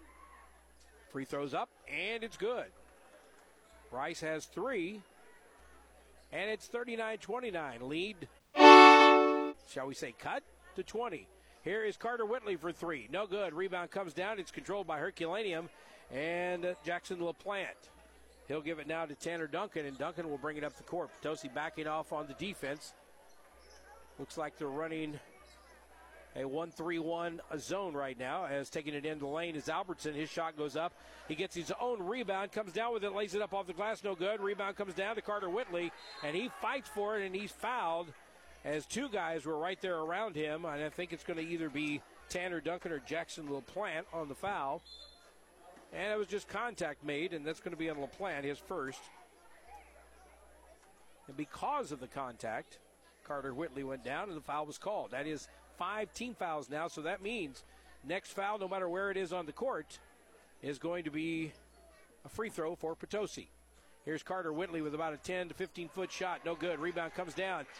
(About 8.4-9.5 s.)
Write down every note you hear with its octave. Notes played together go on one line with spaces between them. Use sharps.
D4 F#4 A4